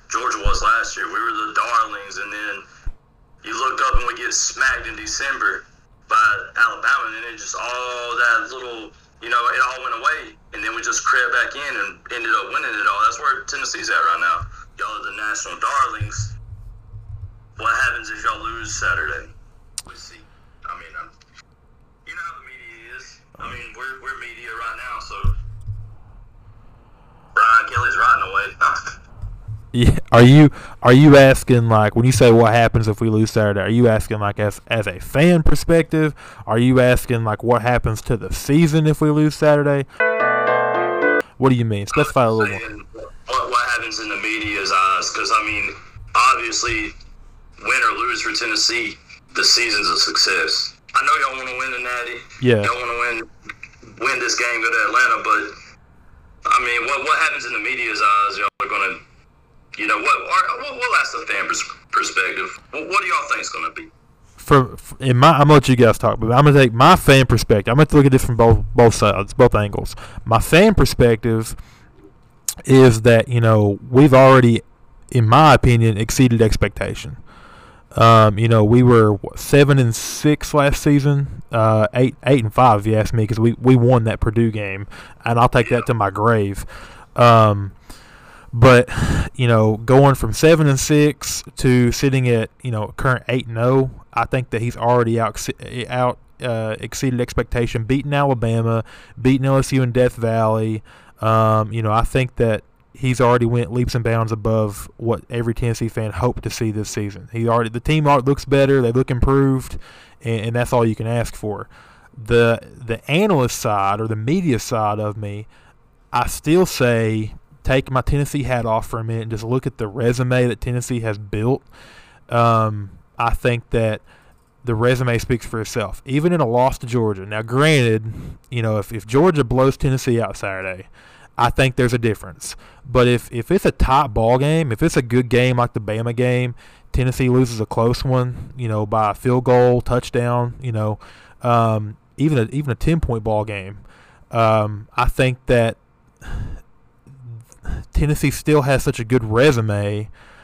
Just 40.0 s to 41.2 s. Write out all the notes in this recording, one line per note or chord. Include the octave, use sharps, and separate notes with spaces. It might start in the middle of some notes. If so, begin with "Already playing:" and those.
Already playing: A3 B4
B2 D5
B2 C5
F3 C5
D3 B4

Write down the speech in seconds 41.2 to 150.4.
What do you mean? Specify a little more. What what happens in the media's eyes? Because I mean, obviously, win or lose for Tennessee, the season's a success. I know y'all want to win the Natty. Yeah. Y'all want to win win this game, go to Atlanta, but I mean, what what happens in the media's eyes? Y'all are gonna you know what? We'll, we'll ask the fan perspective. What do y'all think is going to be? From in my, I'm gonna let you guys talk, but I'm gonna take my fan perspective. I'm gonna look at this from both both sides, both angles. My fan perspective is that you know we've already, in my opinion, exceeded expectation. Um, you know, we were what, seven and six last season, uh, eight eight and five. If you ask me, because we, we won that Purdue game, and I'll take that to my grave. Um, but you know, going from seven and six to sitting at you know current eight and zero, oh, I think that he's already out out uh, exceeded expectation, beating Alabama, beating LSU in Death Valley. Um, you know, I think that he's already went leaps and bounds above what every Tennessee fan hoped to see this season. He already the team looks better, they look improved, and, and that's all you can ask for. The the analyst side or the media side of me I still say take my Tennessee hat off for a minute and just look at the resume that Tennessee has built. Um, I think that the resume speaks for itself, even in a loss to Georgia. Now, granted, you know, if, if Georgia blows Tennessee out Saturday, I think there's a difference. But if, if it's a top ball game, if it's a good game like the Bama game, Tennessee loses a close one, you know, by a field goal, touchdown, you know, um, even a even a ten point ball game, um, I think that Tennessee still has such a good resume.